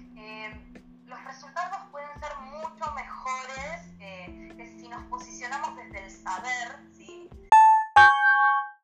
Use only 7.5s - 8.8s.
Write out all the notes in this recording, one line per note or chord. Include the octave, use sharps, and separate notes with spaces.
A5
G#5 C#6 G6